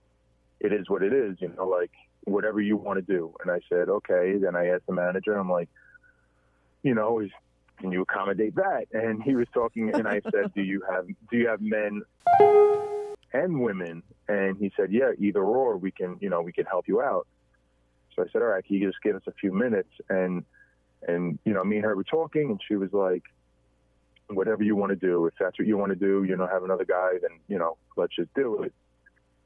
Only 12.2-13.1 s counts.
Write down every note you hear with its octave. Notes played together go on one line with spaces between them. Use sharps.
F5
G5
G#4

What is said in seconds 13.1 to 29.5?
and women? And he said, yeah, either or. We can, you know, we can help you out. So I said, all right, can you just give us a few minutes? And, and, you know, me and her were talking, and she was like, whatever you want to do, if that's what you want to do, you know, have another guy, then, you know, let's just do it.